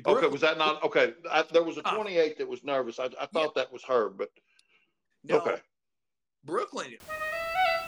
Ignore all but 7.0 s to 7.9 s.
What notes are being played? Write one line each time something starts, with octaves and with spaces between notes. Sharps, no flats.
D#5
D#5
E5
F#5
E5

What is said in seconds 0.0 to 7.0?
Okay, was that not okay? I, there was a Uh, 28 that was nervous. I, I thought that was her, but no, okay, Brooklyn.